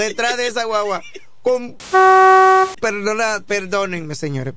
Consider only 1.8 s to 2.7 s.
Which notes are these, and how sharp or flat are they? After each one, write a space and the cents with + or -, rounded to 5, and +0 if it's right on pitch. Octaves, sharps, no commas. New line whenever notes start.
F#4 +35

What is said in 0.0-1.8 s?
detrás de esa guagua. Con,